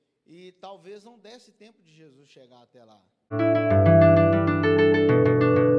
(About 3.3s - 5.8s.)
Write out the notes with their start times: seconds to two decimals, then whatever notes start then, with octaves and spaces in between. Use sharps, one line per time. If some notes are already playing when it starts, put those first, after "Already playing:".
Already playing: A2 D4
3.39 E4
3.55 E4
3.70 G2
3.86 E3
4.01 D4
4.16 D4
4.32 G3
4.47 D4
4.63 A4
4.78 A4
4.94 A4
5.09 B2
5.25 B2
5.41 D4
5.56 B2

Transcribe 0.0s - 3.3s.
E talvez não desse tempo de Jesus chegar até lá.